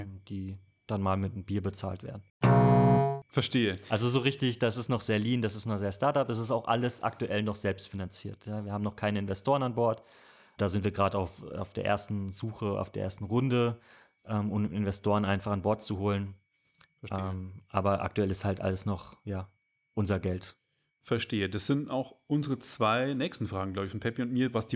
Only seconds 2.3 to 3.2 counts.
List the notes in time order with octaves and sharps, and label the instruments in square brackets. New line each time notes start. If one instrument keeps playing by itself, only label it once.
[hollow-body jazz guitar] B1 [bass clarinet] C#3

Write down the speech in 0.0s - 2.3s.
ähm, die dann mal mit einem Bier bezahlt werden.